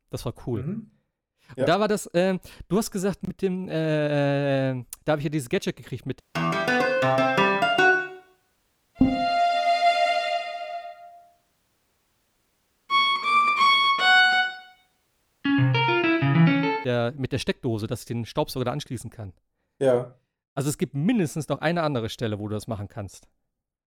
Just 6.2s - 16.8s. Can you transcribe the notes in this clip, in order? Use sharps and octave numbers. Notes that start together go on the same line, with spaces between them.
E2
G3
B3
C5
C3
C4
G3
F5
F#4
C4 D#5 F5
C#6
D6
C#6
F#5
C#4
C3
A#4
F4
E4
C#3
E3
C#4
A4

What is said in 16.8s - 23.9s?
der, mit der Steckdose, dass ich den Staubsauger da anschließen kann. Ja. Also es gibt mindestens noch eine andere Stelle, wo du das machen kannst.